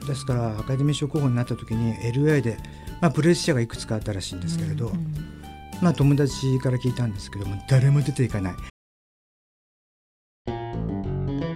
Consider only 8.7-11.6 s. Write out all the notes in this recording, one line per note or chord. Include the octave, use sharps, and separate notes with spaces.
A#2
A1
G2
F#1
C#3
E3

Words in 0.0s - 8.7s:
ですからアカデミー賞候補になった時に LA で、まあ、プレッシャーがいくつかあったらしいんですけれど、うんまあ、友達から聞いたんですけども誰も出ていかない、